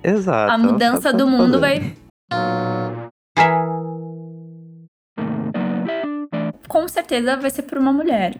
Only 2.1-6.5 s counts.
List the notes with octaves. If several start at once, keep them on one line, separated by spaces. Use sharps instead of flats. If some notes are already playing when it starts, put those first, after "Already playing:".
B1 A#2 F#3 F4
E3 G#4 A#4 E5
G#2 C3 D#3 A3 A#3
C#2 F#3 A#3 B3 D#4 D5
E4 G4 E5
D4
E3 A3 D4 D5